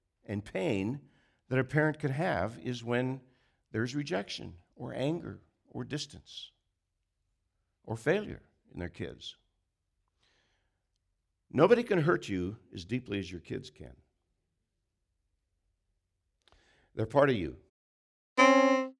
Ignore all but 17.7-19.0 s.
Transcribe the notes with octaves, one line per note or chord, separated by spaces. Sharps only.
C4 C#4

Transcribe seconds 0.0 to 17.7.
and pain that a parent could have is when there's rejection or anger or distance or failure in their kids. Nobody can hurt you as deeply as your kids can. They're part of you.